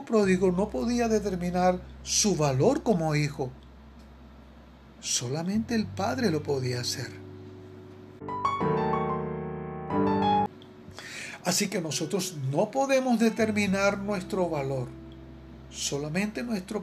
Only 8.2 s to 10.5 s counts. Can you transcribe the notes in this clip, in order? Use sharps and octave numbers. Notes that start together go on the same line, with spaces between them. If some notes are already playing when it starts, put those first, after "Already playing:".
Already playing: G1 D3 G3
B5
C#6
D#2 D#3 F#3 A3 B5
A5
C#6
C6
A1 G2 D3 G3 B5
A5
G#5